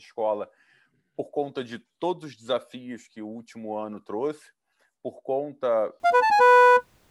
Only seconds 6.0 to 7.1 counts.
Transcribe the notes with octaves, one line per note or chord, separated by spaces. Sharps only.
F5
B4
A5
G#5
B4